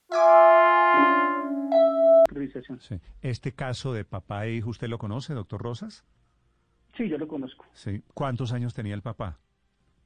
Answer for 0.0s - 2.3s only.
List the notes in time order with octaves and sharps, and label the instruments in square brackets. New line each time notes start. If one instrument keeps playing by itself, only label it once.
[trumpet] F4 [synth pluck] E5 G#5 D6
[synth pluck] C#4 D4
E5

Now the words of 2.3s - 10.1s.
priorización. Sí. ¿Este caso de papá e hijo usted lo conoce, doctor Rosas? Sí, yo lo conozco. Sí. ¿Cuántos años tenía el papá?